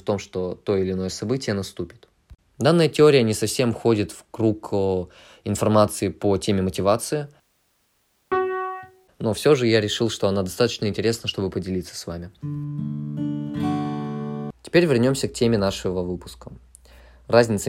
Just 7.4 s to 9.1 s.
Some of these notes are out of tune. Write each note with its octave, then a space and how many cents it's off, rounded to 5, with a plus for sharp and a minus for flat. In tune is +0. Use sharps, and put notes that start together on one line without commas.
F#4 +20